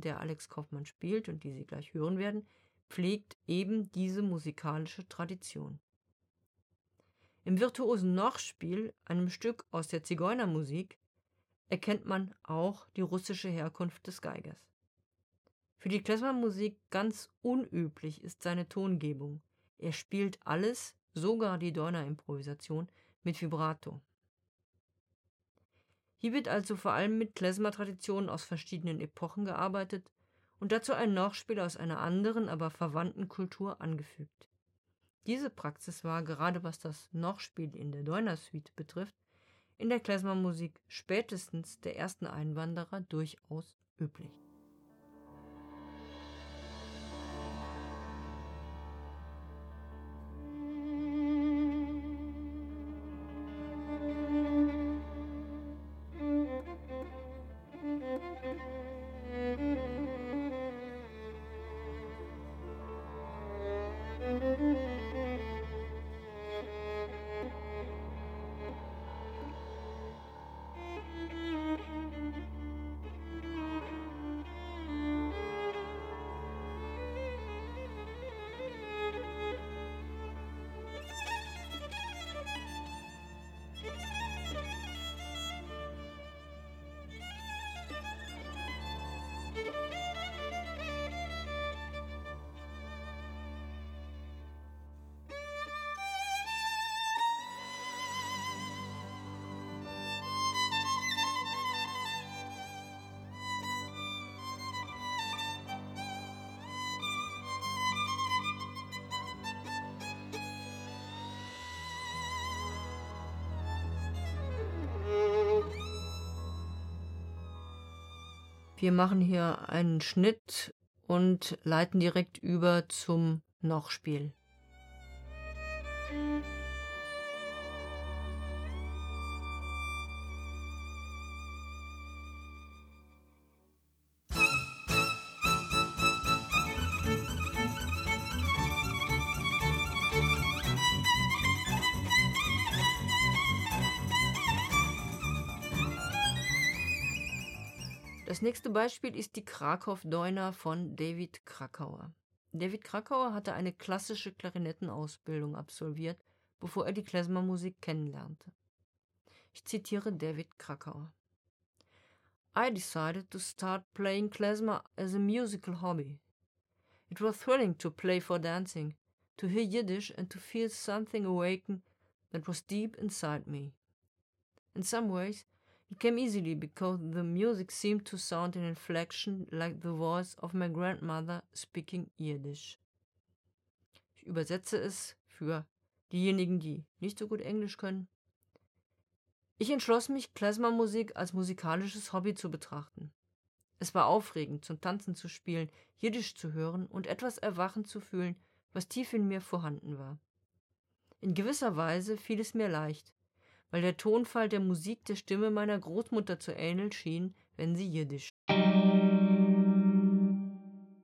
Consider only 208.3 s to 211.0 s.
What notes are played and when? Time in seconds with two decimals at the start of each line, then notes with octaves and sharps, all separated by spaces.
208.49 F#3 G3 D#4 G4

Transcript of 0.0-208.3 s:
der Alex Kaufmann spielt und die Sie gleich hören werden, pflegt eben diese musikalische Tradition. Im virtuosen Nachspiel, einem Stück aus der Zigeunermusik, erkennt man auch die russische Herkunft des Geigers. Für die Klezmer-Musik ganz unüblich ist seine Tongebung. Er spielt alles, sogar die Donner-Improvisation, mit Vibrato. Hier wird also vor allem mit Klezmer-Traditionen aus verschiedenen Epochen gearbeitet und dazu ein Nachspiel aus einer anderen, aber verwandten Kultur angefügt. Diese Praxis war, gerade was das Nachspiel in der Deuner-Suite betrifft, in der Klezmer-Musik spätestens der ersten Einwanderer durchaus üblich. Wir machen hier einen Schnitt und leiten direkt über zum Nochspiel. Das nächste Beispiel ist die Krakow-Deuner von David Krakauer. David Krakauer hatte eine klassische Klarinettenausbildung absolviert, bevor er die Klezmermusik kennenlernte. Ich zitiere David Krakauer. I decided to start playing klezmer as a musical hobby. It was thrilling to play for dancing, to hear Yiddish and to feel something awaken that was deep inside me. In some ways, came easily because the music seemed to sound in inflection like the voice of my grandmother speaking Yiddish. Ich übersetze es für diejenigen, die nicht so gut Englisch können. Ich entschloss mich, Klezmermusik als musikalisches Hobby zu betrachten. Es war aufregend, zum Tanzen zu spielen, Jiddisch zu hören und etwas erwachen zu fühlen, was tief in mir vorhanden war. In gewisser Weise fiel es mir leicht, weil der Tonfall der Musik der Stimme meiner Großmutter zu ähneln schien, wenn sie Jiddisch